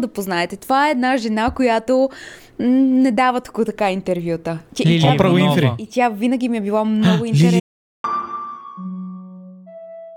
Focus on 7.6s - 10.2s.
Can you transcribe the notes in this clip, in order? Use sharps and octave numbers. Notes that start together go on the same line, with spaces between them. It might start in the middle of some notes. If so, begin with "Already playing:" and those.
C#6 D6
F#3
E5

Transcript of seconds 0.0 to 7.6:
да познаете. Това е една жена, която не дава тако така интервюта. Тя, и, Лили тя, Опра. Уинфри. и тя винаги ми е била много Лили интересна.